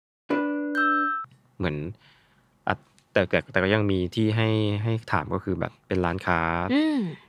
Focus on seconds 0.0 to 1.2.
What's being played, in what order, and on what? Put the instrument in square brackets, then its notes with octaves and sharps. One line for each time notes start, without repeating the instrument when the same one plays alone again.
[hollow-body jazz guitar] D4 B4
[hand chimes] E6 G6